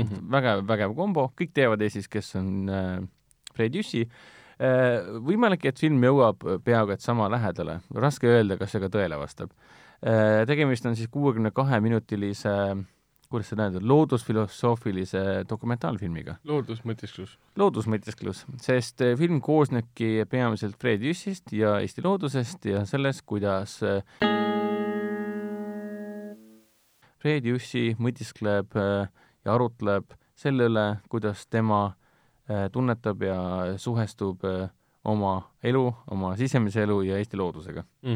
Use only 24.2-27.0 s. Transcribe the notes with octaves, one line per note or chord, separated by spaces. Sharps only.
A2 G#3 G#4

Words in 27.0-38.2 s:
Fred Jüssi mõtiskleb eh, ja arutleb selle üle, kuidas tema tunnetab ja suhestub oma elu, oma sisemise elu ja Eesti loodusega mm.